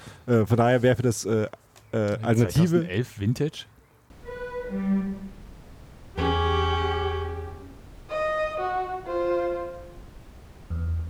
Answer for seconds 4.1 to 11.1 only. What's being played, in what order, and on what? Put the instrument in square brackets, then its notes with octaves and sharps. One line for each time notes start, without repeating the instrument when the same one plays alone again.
[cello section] B4
G3
[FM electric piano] E2 G#4 [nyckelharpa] C#4 [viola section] G4
[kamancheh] D#5
F#4
F4 C5
[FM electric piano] E2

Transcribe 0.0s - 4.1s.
Äh, von daher wäre für das äh, äh, Alternative, 2011 Vintage?